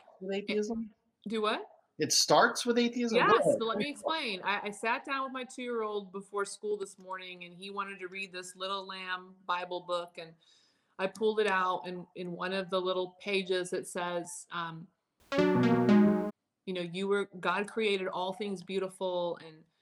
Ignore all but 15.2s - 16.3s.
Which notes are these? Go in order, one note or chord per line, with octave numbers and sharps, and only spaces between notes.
C#4
F#3 D4
B2
A#3
F#3
G#3 D#4
F#3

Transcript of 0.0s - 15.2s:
Atheism. Do what? It starts with atheism. Yes, but let me explain. I, I sat down with my two year old before school this morning, and he wanted to read this Little Lamb Bible book, and I pulled it out, and in one of the little pages it says, um,